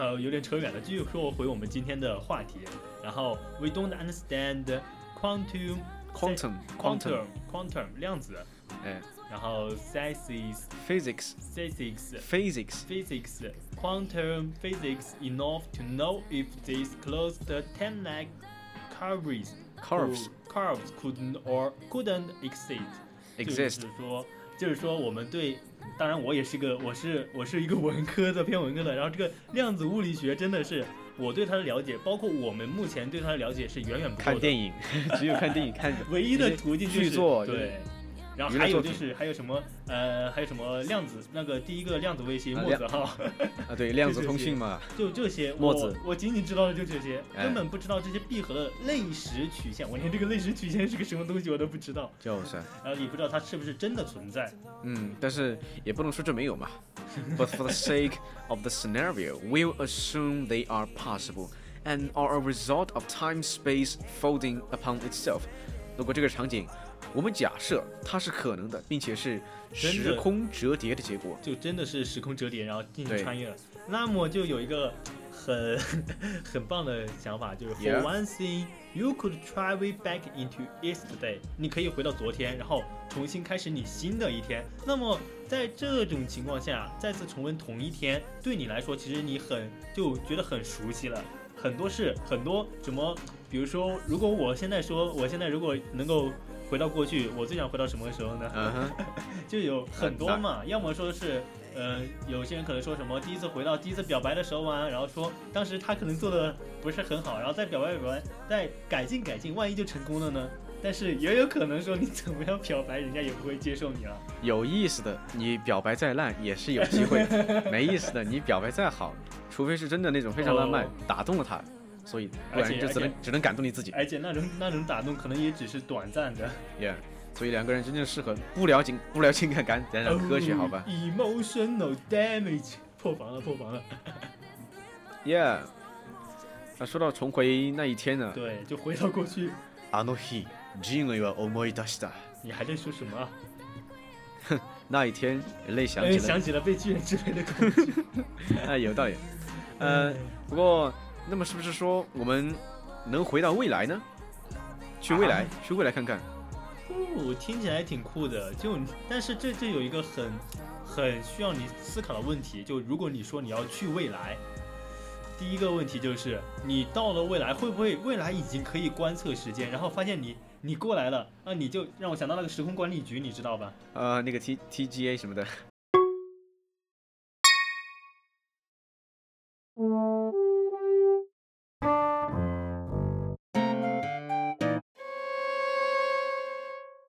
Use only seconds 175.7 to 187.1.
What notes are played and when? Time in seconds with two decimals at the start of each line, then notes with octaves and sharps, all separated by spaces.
175.94 F#4 C#6
177.44 C#6 A#6 C#7 D#7
179.78 A3
180.32 G4
180.70 G4
181.82 D4
182.32 F2
182.88 G1
183.55 C3 A3 A#3 A#5
183.82 F5
184.03 D3
184.29 G5
184.61 A#2 E3 D#4 D5
185.02 C5 C#5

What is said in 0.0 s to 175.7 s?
有点扯远了。继续说回我们今天的话题。然后，we don't understand quantum Quantum quantum quantum 量子。哎然后 physics ，physics physics physics physics quantum physics enough to know if these closed ten-leg curves Curves. curves couldn't or couldn't exist Exist 就是说 就是说我们对。当然，我也是个，我是我是一个文科的，偏文科的。然后这个量子物理学真的是我对他的了解，包括我们目前对他的了解是远远不够的。看电影，只有看电影看唯一的途径就是剧作对。然后还有就是还有什么呃还有什么量子那个第一个量子卫星啊墨子号啊，对， 量子通讯嘛，就这些，墨子我我仅仅知道的就这些，哎根本不知道这些闭合的类时曲线，我连这个类时曲线是个什么东西我都不知道，就是，然后也不知道它是不是真的存在。嗯，但是也不能说这没有嘛。But for the sake of the scenario, we'll assume they are possible and are a result of time-space folding upon itself. 如果这个场景，我们假设它是可能的，并且是时空折叠的结果，就真的是时空折叠，然后进行穿越了。那么就有一个很 很棒的想法，就是 For one thing, you could travel back into yesterday。你可以回到昨天，然后重新开始你新的一天。那么在这种情况下，再次重温同一天，对你来说，其实你很就觉得很熟悉了。很多事，很多什么，比如说，如果我现在说，我现在如果能够回到过去，我最想回到什么时候呢？嗯哼，就有很多嘛，要么说是，呃，有些人可能说什么第一次回到第一次表白的时候嘛，然后说当时他可能做的不是很好，然后再表白表白，再改进改进，万一就成功了呢？但是也有可能说你怎么样表白，人家也不会接受你了。有意思的，你表白再烂也是有机会；没意思的，你表白再好，除非是真的那种非常浪漫，哦打动了他，所以不而且然就只能而且只能感动你自己。而且那种那种打动可能也只是短暂的。Yeah，所以两个人真正适合不聊情不聊情感感，讲讲科学好吧 Emotional damage，破防了，破防了。？Yeah，那说到重回那一天呢？对，就回到过去。あの日、人類は思い出した。你还在说什么啊？那一天，人类想哎，起了想起了被巨人之类的恐惧。哎，有道理。呃，不过，那么是不是说我们能回到未来呢？去未来，啊去未来看看。哦，听起来挺酷的。就但是这这有一个很很需要你思考的问题，就如果你说你要去未来，第一个问题就是你到了未来会不会未来已经可以观测时间，然后发现你你过来了啊，你就让我想到那个时空管理局，你知道吧？呃，那个 T T G A 什么的，